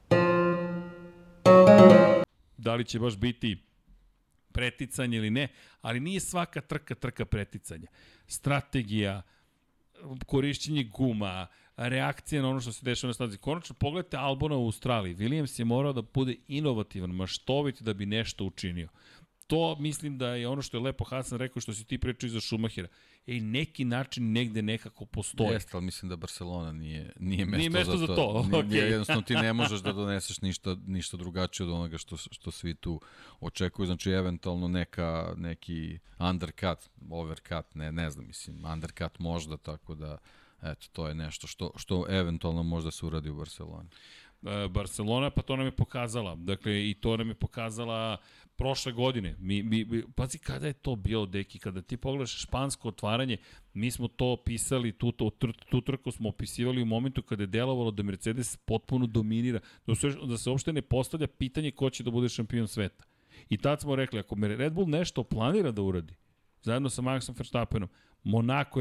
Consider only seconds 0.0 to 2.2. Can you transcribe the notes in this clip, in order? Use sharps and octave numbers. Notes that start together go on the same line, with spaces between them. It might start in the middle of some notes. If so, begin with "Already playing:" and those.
F3
F#3
G#3
F#3
F3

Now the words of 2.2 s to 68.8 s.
da li će baš biti preticanje ili ne, ali nije svaka trka trka preticanja. Strategija, korišćenje guma, reakcija na ono što se dešava na stazi. Konačno, pogledajte Albona u Australiji. Williams je morao da bude inovativan, maštovit da bi nešto učinio. To mislim da je ono što je lepo Hasan rekao što si ti pričao iza Šumahira. Ej, neki način negde nekako postoji. Jeste, ali mislim da Barcelona nije, nije mesto, Nije mesto za za to. to, Nije. Jednostavno ti ne možeš da doneseš ništa, ništa drugačije od onoga što, što svi tu očekuju. Znači, eventualno neka, neki undercut, overcut, ne, ne znam, mislim, undercut možda, tako da eto, to je nešto što, što eventualno možda se uradi u Barceloni. E, Barcelona, pa to nam je pokazala. Dakle, i to nam je pokazala prošle godine. Mi, mi, mi, pazi, kada je to bilo, deki, kada ti pogledaš špansko otvaranje, mi smo to opisali, tu, tu, tu trku smo opisivali u momentu kada je delovalo da Mercedes potpuno dominira, da se, da se uopšte ne postavlja pitanje ko će da bude šampion sveta. I tad smo rekli, ako Red Bull nešto planira da uradi, zajedno sa Maxom Verstappenom, Monako